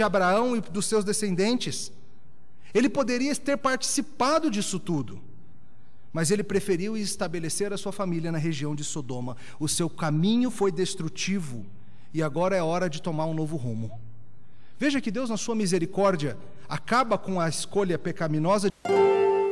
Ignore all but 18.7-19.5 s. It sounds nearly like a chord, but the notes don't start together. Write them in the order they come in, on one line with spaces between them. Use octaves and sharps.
F5 G4 B4 A4